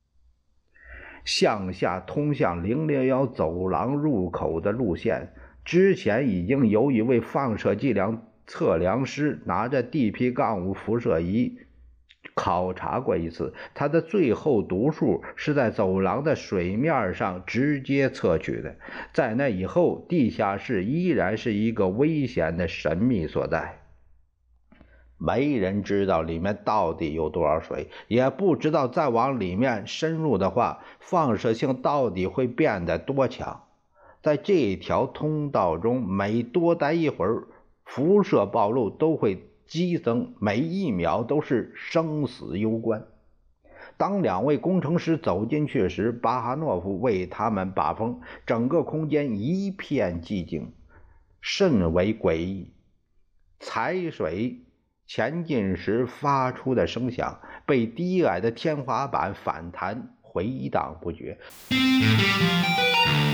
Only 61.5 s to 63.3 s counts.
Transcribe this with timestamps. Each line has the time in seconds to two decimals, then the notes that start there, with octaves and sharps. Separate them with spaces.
61.72 C4
62.01 A2
62.18 G3
62.41 F3
62.63 G5
62.78 B4
62.94 A#5
63.06 D2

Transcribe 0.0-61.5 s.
向下通向零零幺走廊入口的路线，之前已经有一位放射剂量测量师拿着 DP- 杠五辐射仪。考察过一次，它的最后读数是在走廊的水面上直接测取的。在那以后，地下室依然是一个危险的神秘所在。没人知道里面到底有多少水，也不知道再往里面深入的话，放射性到底会变得多强。在这条通道中，每多待一会儿，辐射暴露都会。激增，每一秒都是生死攸关。当两位工程师走进去时，巴哈诺夫为他们把风。整个空间一片寂静，甚为诡异。踩水前进时发出的声响被低矮的天花板反弹回荡不绝。